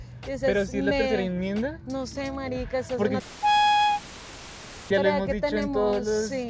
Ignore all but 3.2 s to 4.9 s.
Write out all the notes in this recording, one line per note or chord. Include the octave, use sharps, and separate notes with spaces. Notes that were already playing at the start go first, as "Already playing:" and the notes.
G#5